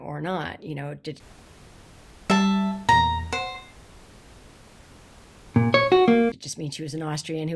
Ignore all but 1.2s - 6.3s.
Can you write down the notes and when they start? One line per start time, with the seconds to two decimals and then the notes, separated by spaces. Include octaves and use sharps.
2.30 G3 E5 A5
2.89 E2 A#2 A#5
3.32 C5 F#5
5.56 A#2
5.74 C#5
5.92 F#4
6.08 A#3